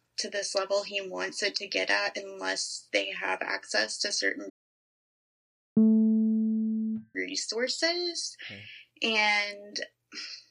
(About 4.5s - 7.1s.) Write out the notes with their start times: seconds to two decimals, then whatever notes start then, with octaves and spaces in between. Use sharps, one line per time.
5.77 A3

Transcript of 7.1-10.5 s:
resources. Okay. And